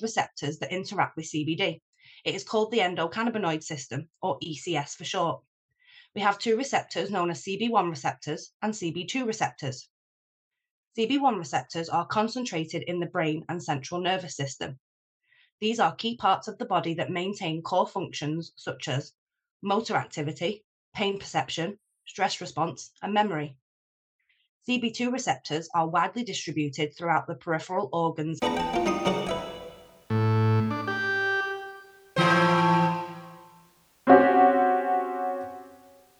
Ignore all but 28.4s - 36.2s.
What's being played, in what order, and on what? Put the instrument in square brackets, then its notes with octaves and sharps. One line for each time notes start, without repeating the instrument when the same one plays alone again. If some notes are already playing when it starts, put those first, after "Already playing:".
[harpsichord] B3 D4 G#4 B4 F#5 A#5
G5 A5
A#3 F4
G3 D#4 C6 D#6
C#3 F#3 A#4 D5 F#5
B4 E5 G#5
[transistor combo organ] A2
D4
G4
[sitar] A2 E3 C5
[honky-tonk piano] C4 C#4 F#4 G4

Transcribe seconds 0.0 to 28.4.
receptors that interact with CBD. It is called the endocannabinoid system, or ECS for short. We have two receptors known as CB1 receptors and CB2 receptors. CB1 receptors are concentrated in the brain and central nervous system, these are key parts of the body that maintain core functions such as motor activity, pain perception, stress response, and memory. CB2 receptors are widely distributed throughout the peripheral organs